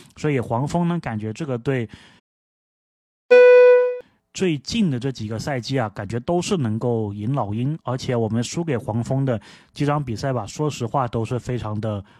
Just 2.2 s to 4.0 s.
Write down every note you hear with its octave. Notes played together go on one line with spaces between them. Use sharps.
B4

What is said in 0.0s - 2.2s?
所以黄蜂呢，感觉这个队